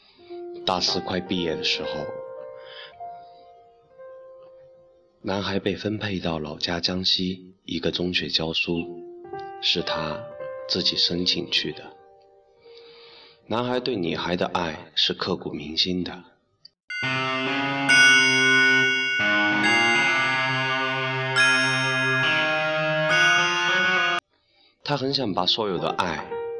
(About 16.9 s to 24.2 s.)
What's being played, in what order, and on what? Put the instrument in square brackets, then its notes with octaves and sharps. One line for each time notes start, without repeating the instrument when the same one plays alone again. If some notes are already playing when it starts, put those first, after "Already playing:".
Already playing: [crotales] F#6 C7 F7
[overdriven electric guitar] C3
C#3
[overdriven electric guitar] C3 [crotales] F#6 C#7 F7
[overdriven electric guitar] G#2
C3
[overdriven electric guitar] A#2 [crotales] G#6 C7 F7
[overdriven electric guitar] C#3
C3
[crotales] F6 G#6 D#7
[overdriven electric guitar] D#3
[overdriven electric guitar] F3 [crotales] D#6 F#6 C#7 F7
[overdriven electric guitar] F3
F#3
F#3
F3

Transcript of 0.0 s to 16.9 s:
大四快毕业的时候，男孩被分配到老家江西一个中学教书，是他自己申请去的。男孩对女孩的爱是刻骨铭心的，